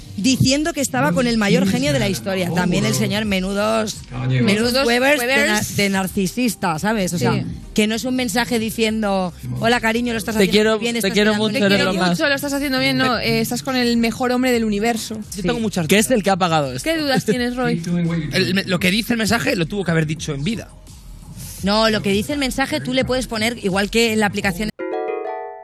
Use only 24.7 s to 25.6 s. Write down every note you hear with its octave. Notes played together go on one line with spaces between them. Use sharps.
E4 F#4 C5
A4 D#5 F#5
G#4 A#4
E5 F#5 A5